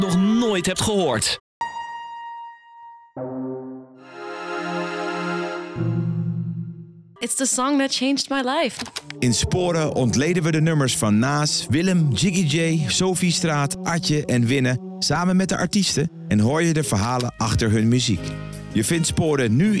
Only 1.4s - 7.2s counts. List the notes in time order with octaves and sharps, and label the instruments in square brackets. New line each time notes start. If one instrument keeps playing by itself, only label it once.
[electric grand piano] A#5
[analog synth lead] C3
[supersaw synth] F3 D#4 F4 G#4 E6 F6
[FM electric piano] A#2 E3 F3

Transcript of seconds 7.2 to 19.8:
It's the song that changed my life. In Sporen ontleden we de nummers van Naas, Willem, Jiggy J, Sophie Straat, Atje en Winne samen met de artiesten en hoor je de verhalen achter hun muziek. Je vindt Sporen nu